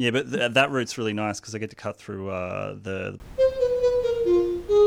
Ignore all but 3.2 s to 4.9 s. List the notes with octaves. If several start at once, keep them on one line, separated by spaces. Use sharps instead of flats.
C5
B4
B4
A#4
F4
G#4